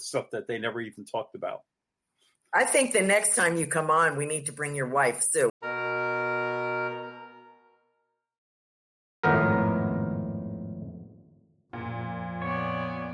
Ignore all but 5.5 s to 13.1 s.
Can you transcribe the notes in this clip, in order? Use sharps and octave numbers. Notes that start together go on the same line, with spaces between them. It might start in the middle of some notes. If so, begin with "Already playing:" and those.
B2 A#4 A#5
G#1 F2 A2 B3 A#4
F2 A#2
B3 C#5 D5